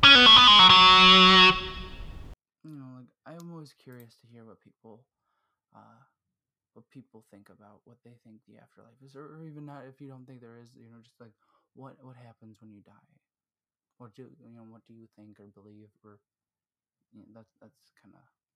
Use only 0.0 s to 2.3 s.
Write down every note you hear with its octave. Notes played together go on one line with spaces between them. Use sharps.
C#4
B3
A3
B3
G#3
F#3
F#3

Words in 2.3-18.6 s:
you know like i'm always curious to hear what people uh what people think about what they think the afterlife is or, or even not if you don't think there is you know just like what what happens when you die what do you know what do you think or believe or you know, that's that's kind of